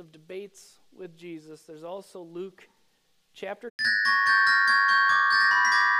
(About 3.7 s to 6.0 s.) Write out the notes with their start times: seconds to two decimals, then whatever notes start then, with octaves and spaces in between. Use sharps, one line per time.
3.79 A6
3.85 F#6 G#6 A#6
4.05 C#6 G#6 A#6
4.26 C#6 G6 A6
4.47 F6 G#6 A#6
4.67 C#6 G#6
4.88 C#6 G6
5.09 D6 G#6
5.30 G6 A6
5.40 G#6 A#6
5.51 B5
5.65 B6
5.72 D6 G#6 A#6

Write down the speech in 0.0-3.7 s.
of debates with Jesus, there's also Luke chapter